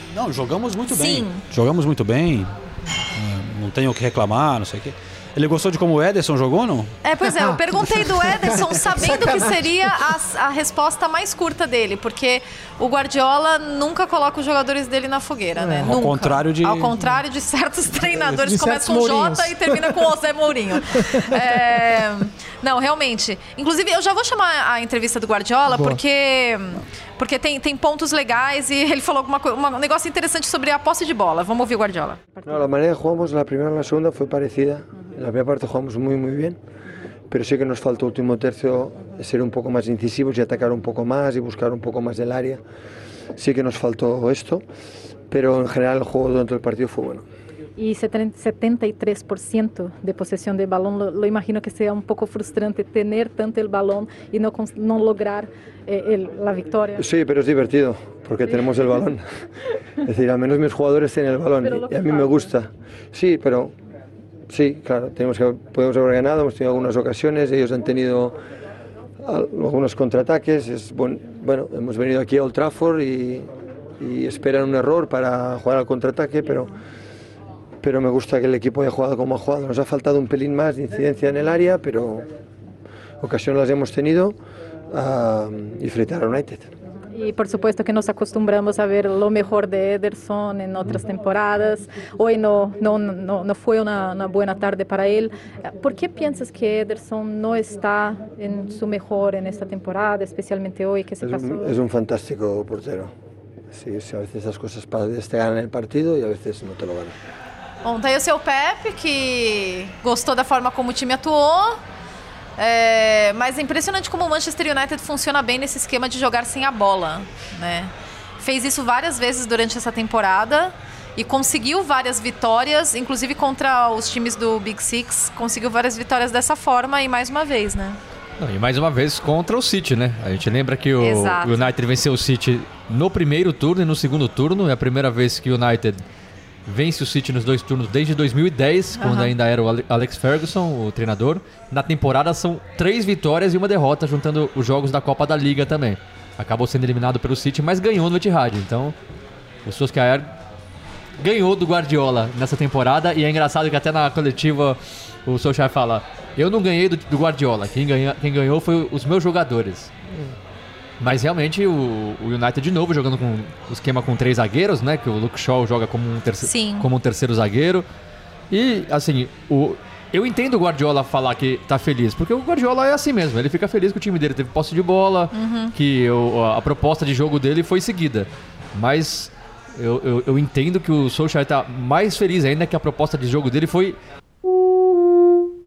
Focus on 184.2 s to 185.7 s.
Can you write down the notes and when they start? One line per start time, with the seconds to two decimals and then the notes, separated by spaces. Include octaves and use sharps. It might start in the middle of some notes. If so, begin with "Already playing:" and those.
184.45 F#4
184.93 F4